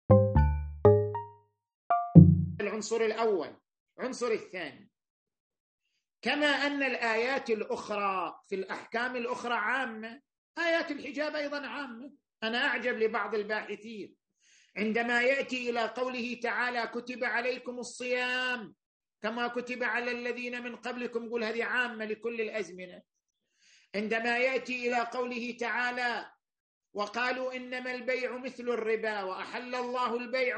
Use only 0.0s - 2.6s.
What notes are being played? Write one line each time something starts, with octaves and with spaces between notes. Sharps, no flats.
G#2 G3 G4 C5
D2 A5 F#6 D7
G#2 G#4 D5 A#6
A#5
F5 D6
F#2 D3 D#3 F3